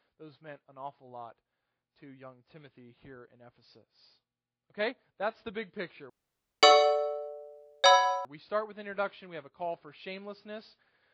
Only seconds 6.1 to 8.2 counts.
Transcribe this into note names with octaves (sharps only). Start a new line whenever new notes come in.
A4 D5 F#5 C#6 E6
C#5 F#5 B5 E6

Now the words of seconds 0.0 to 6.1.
those meant an awful lot to young Timothy here in Ephesus. Okay? That's the big picture.